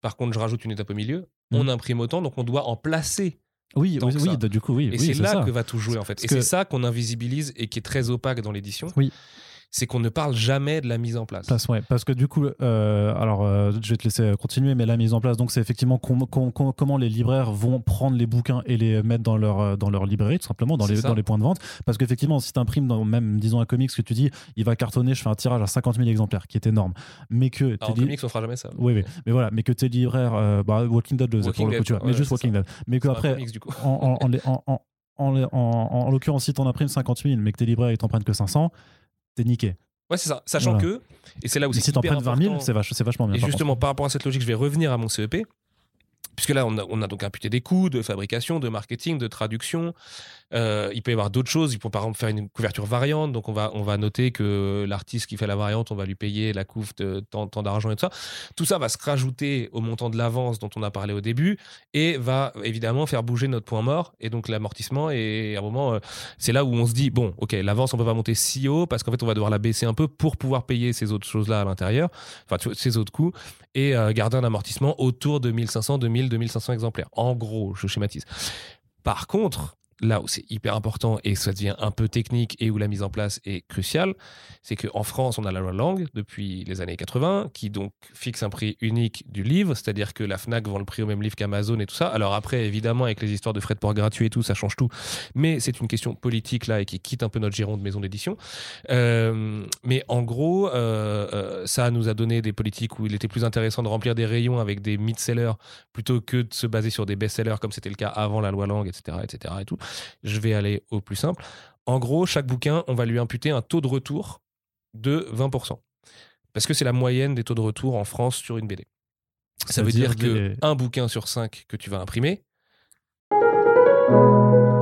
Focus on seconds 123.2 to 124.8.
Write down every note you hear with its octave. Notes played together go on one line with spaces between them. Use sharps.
G#4
A#4
G#4
A#4
B4
C#5
B2 G#3 B3
B4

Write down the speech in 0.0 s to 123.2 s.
Par contre, je rajoute une étape au milieu. Mm. On imprime autant, donc on doit en placer. Oui, oui, oui, bah, du coup, oui. Et oui, c'est là ça. que va tout jouer, en fait. Parce et que- c'est ça qu'on invisibilise et qui est très opaque dans l'édition. Oui. C'est qu'on ne parle jamais de la mise en place. Ouais, parce que du coup, euh, alors euh, je vais te laisser continuer, mais la mise en place, donc c'est effectivement com- com- com- comment les libraires vont prendre les bouquins et les mettre dans leur, euh, dans leur librairie, tout simplement, dans les, dans les points de vente. Parce qu'effectivement, si tu imprimes dans même, disons, un comics que tu dis, il va cartonner, je fais un tirage à 50 000 exemplaires, qui est énorme, mais que Alors, en li- comics, on fera jamais ça. Oui, oui, mais voilà, mais que tes libraires, euh, bah, Walking Dead le Walking pour le coup, tu ouais, mais juste Walking Dead. Mais que après, comics, du coup. en, en, en, en, en, en, en, en- en l'occurrence, si t'en imprimes 50 000, mais que tes libraires ils t'en prennent que 500, t'es niqué. Ouais, c'est ça. Sachant Voilà. que, et c'est là où c'est si t'en prends 20 000, important- c'est vach- vachement bien. Et par justement, par rapport à cette logique, je vais revenir à mon CEP. Puisque là, on a, on a donc imputé des coûts de fabrication, de marketing, de traduction. Euh, il peut y avoir d'autres choses. Il peut par exemple faire une couverture variante. Donc, on va, on va noter que l'artiste qui fait la variante, on va lui payer la couve de tant, d'argent et tout ça. Tout ça va se rajouter au montant de l'avance dont on a parlé au début et va évidemment faire bouger notre point mort et donc l'amortissement. Et à un moment, euh, c'est là où on se dit bon, ok, l'avance, on peut pas monter si haut parce qu'en fait, on va devoir la baisser un peu pour pouvoir payer ces autres choses-là à l'intérieur, enfin, ces autres coûts et euh, garder un amortissement autour de 1500, 2000, 2500 exemplaires. En gros, je schématise. Par contre, là où c'est hyper important et ça devient un peu technique et où la mise en place est cruciale, c'est qu'en France, on a la loi langue depuis les années 80 qui donc fixe un prix unique du livre, c'est-à-dire que la Fnac vend le prix au même livre qu'Amazon et tout ça. Alors après, évidemment, avec les histoires de frais de port gratuits et tout, ça change tout. Mais c'est une question politique là et qui quitte un peu notre giron de maison d'édition. Euh, mais en gros, euh, euh, ça nous a donné des politiques où il était plus intéressant de remplir des rayons avec des mid-sellers plutôt que de se baser sur des best-sellers comme c'était le cas avant la loi langue, etc., etc. Et tout. Je vais aller au plus simple. En gros, chaque bouquin, on va lui imputer un taux de retour de 20%. Parce que c'est la moyenne des taux de retour en France sur une BD. Ça, veut dire, que les- un bouquin sur cinq que tu vas imprimer,